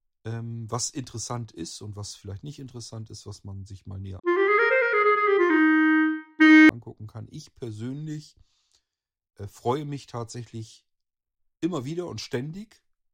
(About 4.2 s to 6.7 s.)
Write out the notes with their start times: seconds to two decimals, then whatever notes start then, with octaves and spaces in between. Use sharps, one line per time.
4.27 F4
4.37 G4
4.48 G#4
4.58 A#4
4.71 C5
4.82 A#4
4.93 G#4
5.05 G#4
5.16 G#4
5.28 G4
5.39 F4
5.50 D#4
6.41 D#4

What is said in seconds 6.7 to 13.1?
angucken kann. Ich persönlich äh, freue mich tatsächlich immer wieder und ständig